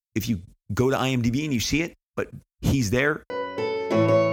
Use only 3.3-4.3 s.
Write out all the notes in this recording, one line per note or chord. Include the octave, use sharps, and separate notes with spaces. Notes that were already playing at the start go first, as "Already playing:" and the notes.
Already playing: F#2 F#3 B4
A4
A2 E3 C#5
C#5